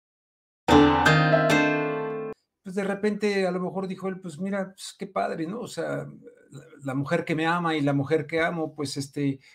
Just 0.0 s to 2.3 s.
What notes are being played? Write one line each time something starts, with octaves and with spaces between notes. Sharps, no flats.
E2 D3 C4 D4
D#3 F4 D#6 G6
E5
A3 D4 C5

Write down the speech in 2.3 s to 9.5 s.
pues, de repente a lo mejor dijo él, pues mira, pues qué padre, ¿no? O sea, la mujer que me ama y la mujer que amo, pues este,